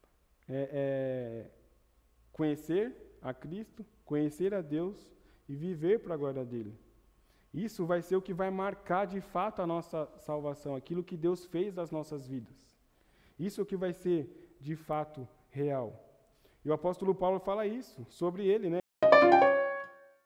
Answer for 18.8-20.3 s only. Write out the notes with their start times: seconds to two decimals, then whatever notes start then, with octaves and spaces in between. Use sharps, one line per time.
19.03 D#5
19.12 D5
19.22 F4
19.32 G5
19.42 C#5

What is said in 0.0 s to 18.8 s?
é, é, conhecer a Cristo, conhecer a Deus e viver para a glória dele. Isso vai ser o que vai marcar de fato a nossa salvação, aquilo que Deus fez das nossas vidas. Isso é o que vai ser de fato real. E o apóstolo Paulo fala isso sobre ele, né?